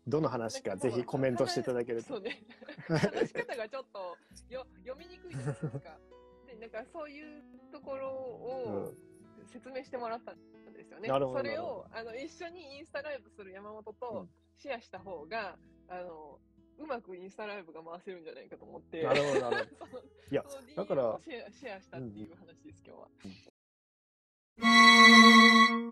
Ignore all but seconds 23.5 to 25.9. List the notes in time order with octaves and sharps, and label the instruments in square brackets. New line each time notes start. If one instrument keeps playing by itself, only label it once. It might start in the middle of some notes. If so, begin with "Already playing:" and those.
[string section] A#3 C#6 B6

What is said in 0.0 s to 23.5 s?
どの話かぜひコメントしていただけると。そうね。話し方がちょっとよ読みにくいじゃないですか。で、なんかそういうところを説明してもらったんですよね。なるほどそれをあの一緒にインスタライブする山本うとんシェアした方が、あの、うまくインスタライブが回せるんじゃないかと思って。なるほど、なるほど。いや、だからシェアシェアしたっていう話です、今日は。